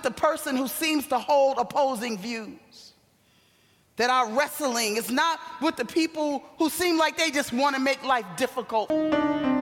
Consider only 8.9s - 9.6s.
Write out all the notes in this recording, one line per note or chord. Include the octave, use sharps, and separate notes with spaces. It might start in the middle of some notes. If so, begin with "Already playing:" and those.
Already playing: D#4
D4
C4